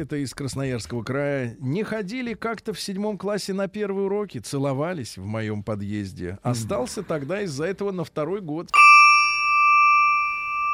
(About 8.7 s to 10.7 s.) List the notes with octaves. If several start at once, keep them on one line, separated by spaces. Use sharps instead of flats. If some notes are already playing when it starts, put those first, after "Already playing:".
D6 D7 E7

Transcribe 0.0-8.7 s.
это из Красноярского края, не ходили как-то в седьмом классе на первые уроки, целовались в моем подъезде. Остался тогда из-за этого на второй год,